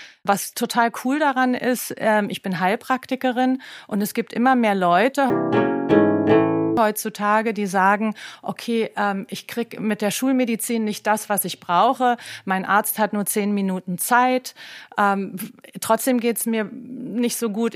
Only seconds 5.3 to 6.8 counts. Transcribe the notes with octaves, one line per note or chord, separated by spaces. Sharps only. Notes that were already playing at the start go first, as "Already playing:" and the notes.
Already playing: G2 C3 E3 G3 A#3 D4
C#3 F#3 A#3 C#4
G#2 E3 A3 C#4
A2 E3 A3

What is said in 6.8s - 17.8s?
heutzutage, die sagen, okay, ähm, ich krieg mit der Schulmedizin nicht das, was ich brauche. Mein Arzt hat nur zehn Minuten Zeit. Ähm, trotzdem geht's mir nicht so gut.